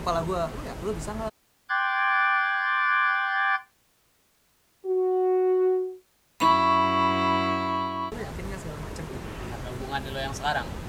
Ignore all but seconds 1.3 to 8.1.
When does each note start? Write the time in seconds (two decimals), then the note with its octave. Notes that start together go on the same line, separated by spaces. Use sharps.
1.69 G5 C6 D6 F#6 G#6 A6
4.86 F#4
6.40 F#2 E4 B5 C#6